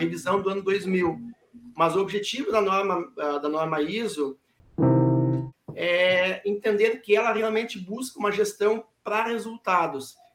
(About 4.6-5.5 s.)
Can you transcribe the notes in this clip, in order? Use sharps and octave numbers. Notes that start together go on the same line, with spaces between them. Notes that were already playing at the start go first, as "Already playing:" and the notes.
C3 D#3 E3